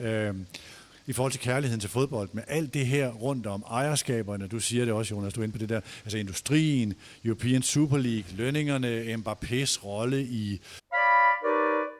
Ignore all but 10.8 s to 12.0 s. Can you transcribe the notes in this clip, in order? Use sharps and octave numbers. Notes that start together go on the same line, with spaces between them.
C#5 D5 F5 B5
D#4 G4 A#4 B4 C#5 D5